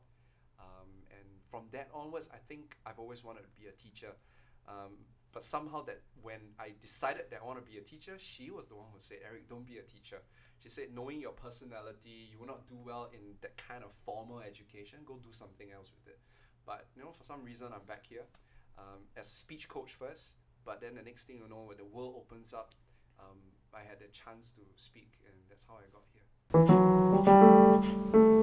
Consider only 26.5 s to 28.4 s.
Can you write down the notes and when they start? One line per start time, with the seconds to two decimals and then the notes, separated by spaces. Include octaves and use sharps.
26.54 E3
26.69 F#3
27.12 G3
27.27 G3
27.41 A3
28.14 A3